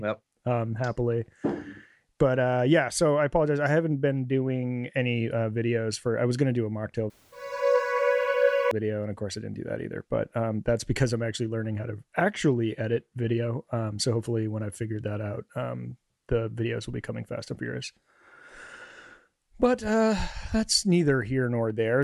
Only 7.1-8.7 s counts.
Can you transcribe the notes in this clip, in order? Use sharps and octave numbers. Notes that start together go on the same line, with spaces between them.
B4 C#5